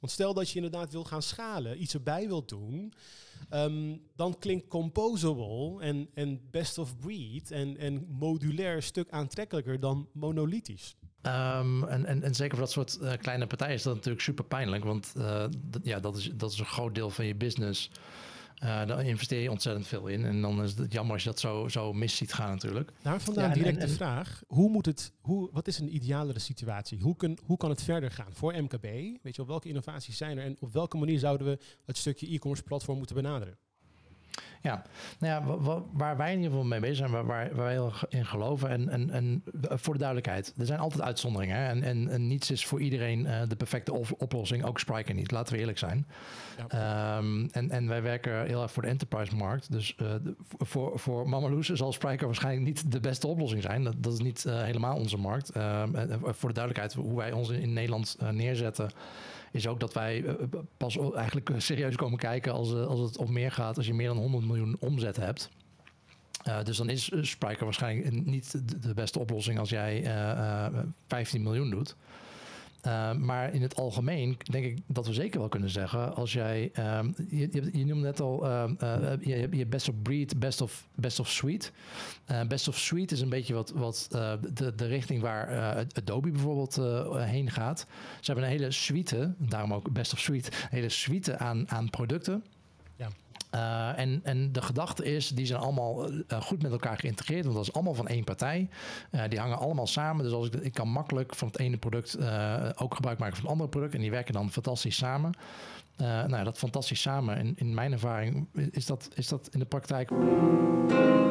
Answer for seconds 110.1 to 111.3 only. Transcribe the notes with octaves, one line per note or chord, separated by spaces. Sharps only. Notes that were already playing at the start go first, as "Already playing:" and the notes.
Already playing: B2 E3 G3 C4 F4
F3
E3
D#3 G#3 C4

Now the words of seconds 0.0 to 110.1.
Want stel dat je inderdaad wil gaan schalen, iets erbij wilt doen, um, dan klinkt composable en, en best of breed en, en modulair een stuk aantrekkelijker dan monolithisch. Um, en, en, en zeker voor dat soort uh, kleine partijen is dat natuurlijk super pijnlijk. Want uh, ja, dat is, dat is een groot deel van je business. Uh, daar investeer je ontzettend veel in. En dan is het jammer als je dat zo, zo mis ziet gaan natuurlijk. Daar vandaan ja, direct de vraag. Hoe moet het, hoe, wat is een idealere situatie? Hoe, kun, hoe kan het verder gaan voor MKB? Weet je wel, welke innovaties zijn er? En op welke manier zouden we het stukje e-commerce platform moeten benaderen? Ja, nou ja, waar wij in ieder geval mee bezig zijn, waar, waar wij heel in geloven. En, en, en voor de duidelijkheid, er zijn altijd uitzonderingen. Hè? En, en, en niets is voor iedereen uh, de perfecte oplossing. Ook Spriker niet, laten we eerlijk zijn. Ja. Um, en, en wij werken heel erg voor de enterprise-markt. Dus uh, voor, voor Mamaloes zal Spriker waarschijnlijk niet de beste oplossing zijn. Dat, dat is niet uh, helemaal onze markt. Uh, voor de duidelijkheid, hoe wij ons in, in Nederland neerzetten is ook dat wij eh, pas eigenlijk serieus komen kijken als, eh, als het op meer gaat, als je meer dan 100 miljoen omzet hebt. Dus dan is Spryker waarschijnlijk niet de beste oplossing als jij uh, 15 miljoen doet. Uh, maar in het algemeen denk ik dat we zeker wel kunnen zeggen, als jij, um, je, je, je noemde net al, uh, uh, je, hebt best of breed, best of, best of suite. best of suite is een beetje wat, wat de, de richting waar Adobe bijvoorbeeld heen gaat. Ze hebben een hele suite, daarom ook best of suite, een hele suite aan, aan producten. Ja. Uh, en, en de gedachte is, die zijn allemaal uh, goed met elkaar geïntegreerd. Want dat is allemaal van één partij. Uh, die hangen allemaal samen. Dus als ik, ik kan makkelijk van het ene product ook gebruik maken van het andere product. En die werken dan fantastisch samen. nou, dat fantastisch samen, in, in mijn ervaring, is dat, is dat in de praktijk